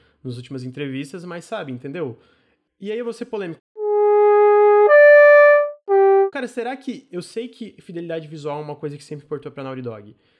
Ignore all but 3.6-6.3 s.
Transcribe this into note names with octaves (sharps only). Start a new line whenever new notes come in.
G#4
D5
G4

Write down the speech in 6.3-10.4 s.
Cara, será que. Eu sei que fidelidade visual é uma coisa que sempre importou pra Naughty Dog.